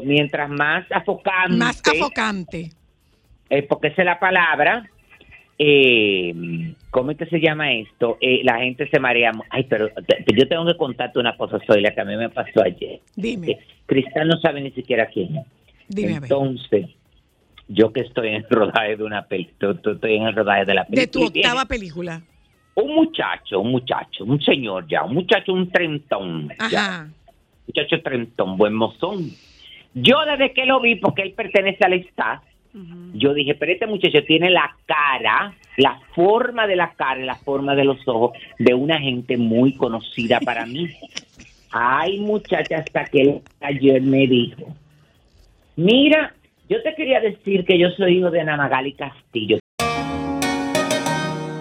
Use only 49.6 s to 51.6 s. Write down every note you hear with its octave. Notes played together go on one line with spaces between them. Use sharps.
D#2 A#3
C#4
D#2
C#4
A#3 F#4
A#3
F#3 D#4
A#3 D#4
D#3 D#4
F#3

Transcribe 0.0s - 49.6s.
Mientras más afocante, Más afocante. eh, porque esa es la palabra, eh, ¿cómo es que se llama esto? Eh, la gente se marea. Ay, pero yo tengo que contarte una cosa, Zoila, que a mí me pasó ayer. Dime, Eh, Cristal no sabe ni siquiera quién es. dime. Entonces, yo que estoy en el rodaje de una película, estoy en el rodaje de la película. De tu octava película. Un muchacho, un muchacho, un señor ya, un muchacho, un trentón. ya. Ajá. muchacho trentón, buen mozón. Yo desde que lo vi, porque él pertenece al staff, yo dije, pero este muchacho tiene la cara, la forma de la cara, la forma de los ojos de una gente muy conocida para mí. Ay, muchacha, hasta que ayer me dijo, mira, yo te quería decir que yo soy hijo de Ana Magali Castillo.